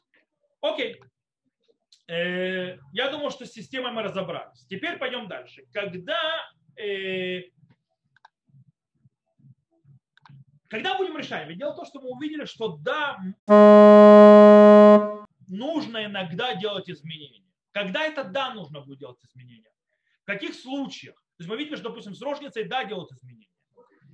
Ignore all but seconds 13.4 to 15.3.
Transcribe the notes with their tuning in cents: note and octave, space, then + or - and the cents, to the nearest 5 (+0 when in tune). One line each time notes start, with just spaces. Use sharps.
G#3 +10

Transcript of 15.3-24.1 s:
нужно иногда делать изменения. Когда это да, нужно будет делать изменения? В каких случаях? То есть мы видим, что, допустим, с рожницей да, делают изменения.